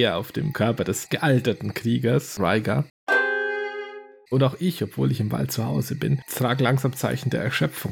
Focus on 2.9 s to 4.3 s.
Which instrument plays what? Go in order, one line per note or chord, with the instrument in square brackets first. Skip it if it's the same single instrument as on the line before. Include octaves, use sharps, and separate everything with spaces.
[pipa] C4 G4 [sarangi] G#4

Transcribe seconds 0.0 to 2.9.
auf dem Körper des gealterten Kriegers, Ryger.